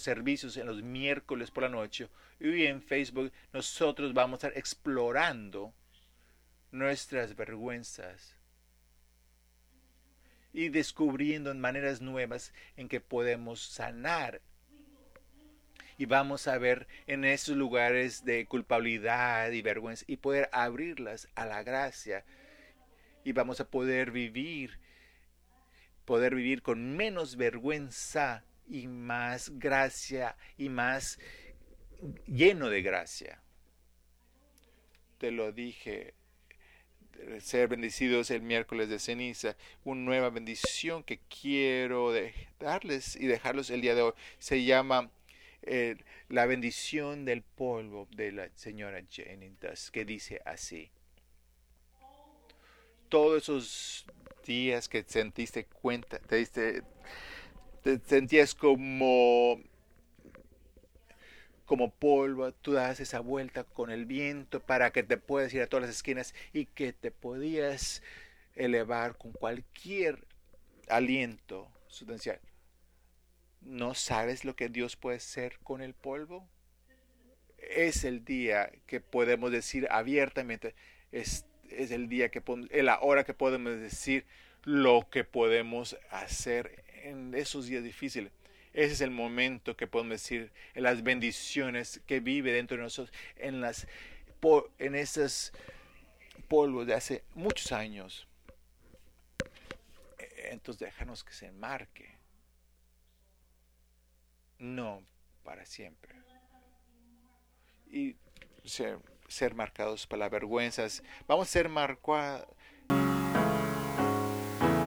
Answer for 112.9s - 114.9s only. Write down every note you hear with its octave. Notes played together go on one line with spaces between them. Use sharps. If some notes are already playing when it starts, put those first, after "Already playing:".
Already playing: C#2 C#3 F#3 C#4
C#2 C#3 E3 A3 C#4
G#2 G#3 C#4 F#4
E2 C#3 E3 A3 E4